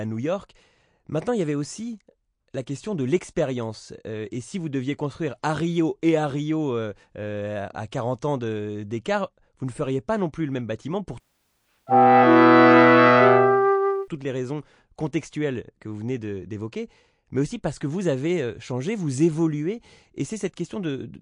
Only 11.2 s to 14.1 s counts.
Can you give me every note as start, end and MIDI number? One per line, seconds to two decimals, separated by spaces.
11.90 13.65 47
11.90 13.65 76
11.90 12.22 79
12.25 13.07 64
13.20 14.00 67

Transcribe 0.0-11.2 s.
à New York. Maintenant, il y avait aussi la question de l'expérience. Euh, et si vous deviez construire à Rio et à Rio à 40 ans d'écart, vous ne feriez pas non plus le même bâtiment pour